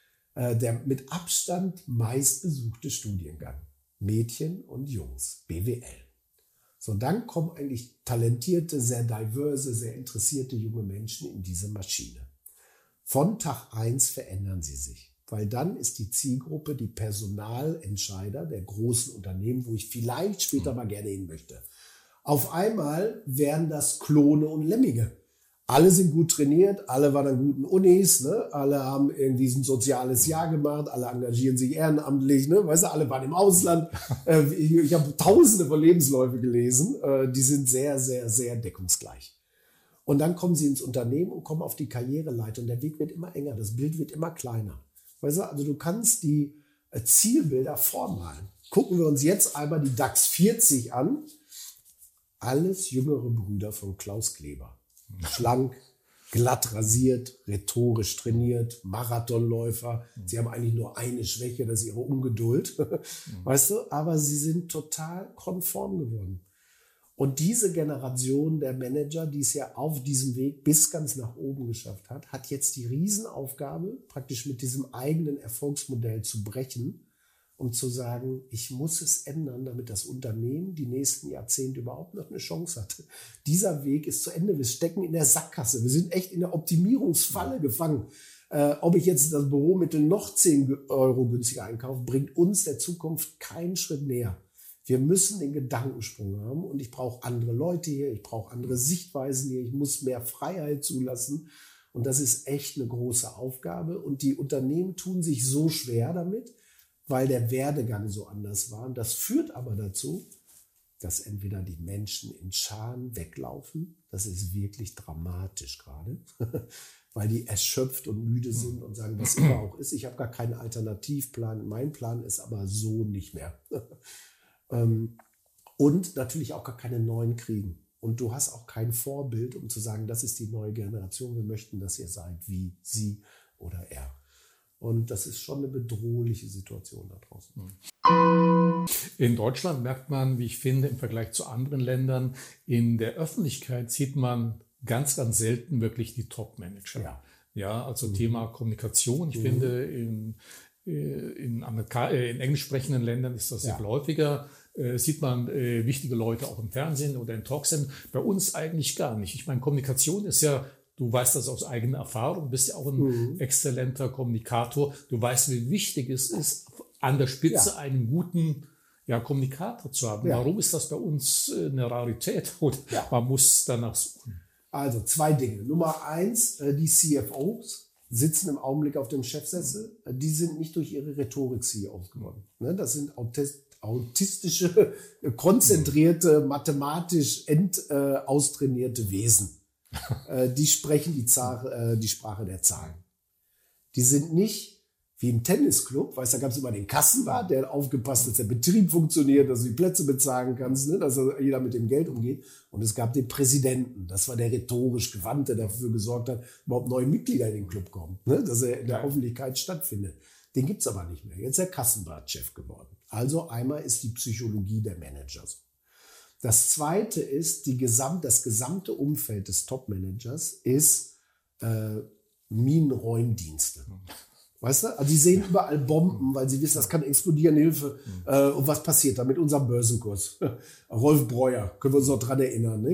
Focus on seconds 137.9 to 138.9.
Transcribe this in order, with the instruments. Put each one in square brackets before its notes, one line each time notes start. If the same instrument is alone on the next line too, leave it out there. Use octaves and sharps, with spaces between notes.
[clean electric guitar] F3 E4 B4 B5 C6